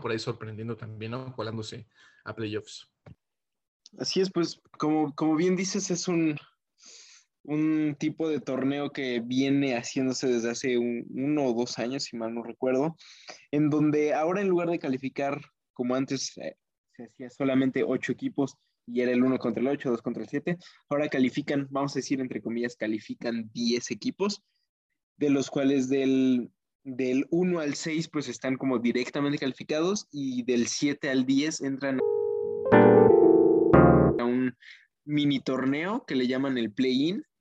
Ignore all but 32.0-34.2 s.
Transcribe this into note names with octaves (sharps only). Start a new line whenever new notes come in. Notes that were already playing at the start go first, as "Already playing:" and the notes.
Already playing: G#4 A#4
C5
A#2 G3 B3 D4 A4 B4
G#4 A#4
G4 A4
F4 G4
E4 F#4
D#2 C#3 F3